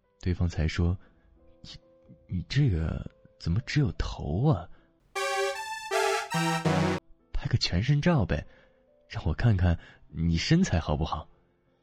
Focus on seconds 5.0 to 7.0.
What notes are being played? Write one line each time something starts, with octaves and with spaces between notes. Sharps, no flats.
G4 C#5 G5
A5
G4 A4 E5 F5 G#5
E3 G5 A#5 E6
F#2 D#3 E3 F#3